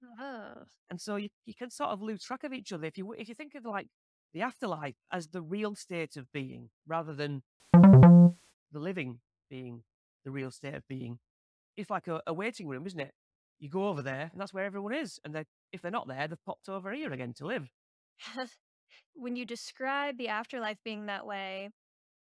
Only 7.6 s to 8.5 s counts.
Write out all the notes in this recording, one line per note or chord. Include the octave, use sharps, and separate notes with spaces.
F3
G3
C3
F3